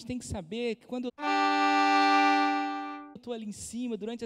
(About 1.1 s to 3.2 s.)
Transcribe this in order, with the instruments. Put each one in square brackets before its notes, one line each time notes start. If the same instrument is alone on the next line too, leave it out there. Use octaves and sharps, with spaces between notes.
[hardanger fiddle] D4 G4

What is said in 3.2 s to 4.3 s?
estou ali em cima, durante